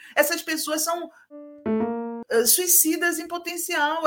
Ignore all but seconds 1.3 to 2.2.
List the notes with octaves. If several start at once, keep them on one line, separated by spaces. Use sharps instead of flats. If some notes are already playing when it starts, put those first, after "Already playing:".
Already playing: D4
A3
A#3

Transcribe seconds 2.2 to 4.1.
suicidas em potencial.